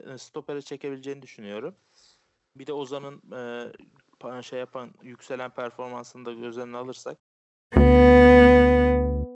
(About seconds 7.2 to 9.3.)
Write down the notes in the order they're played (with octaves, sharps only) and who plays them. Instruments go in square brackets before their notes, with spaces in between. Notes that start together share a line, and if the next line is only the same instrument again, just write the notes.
[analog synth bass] D2 [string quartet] B3